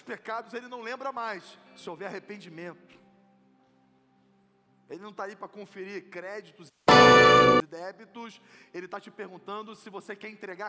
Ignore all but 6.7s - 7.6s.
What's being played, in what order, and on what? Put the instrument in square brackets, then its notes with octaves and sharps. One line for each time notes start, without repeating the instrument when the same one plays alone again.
[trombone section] B1 C3 [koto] B3 B4 [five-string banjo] A4 [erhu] D5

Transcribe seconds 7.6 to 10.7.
e débitos, Ele está te perguntando se você quer entregar